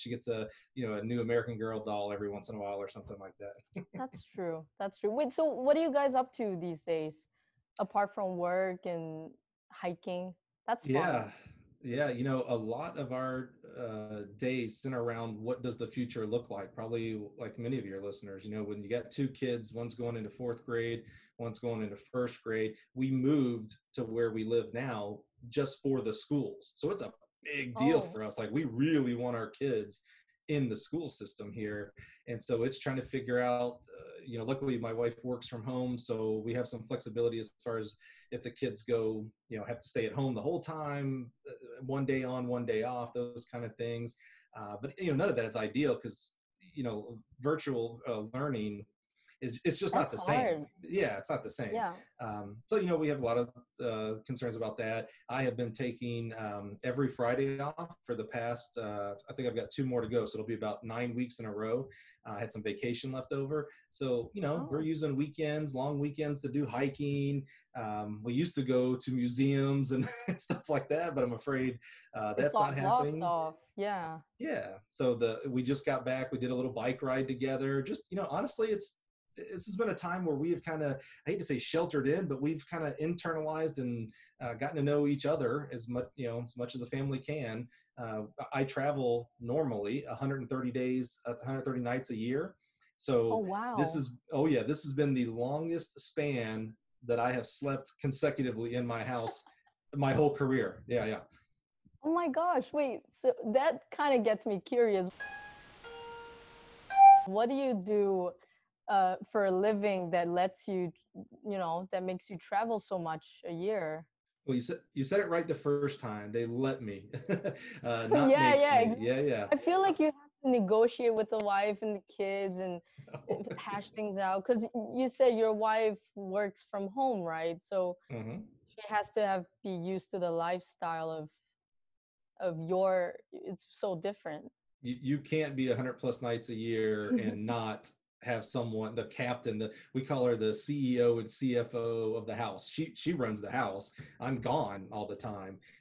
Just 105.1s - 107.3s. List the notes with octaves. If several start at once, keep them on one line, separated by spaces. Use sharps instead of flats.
G#5
A#4
G5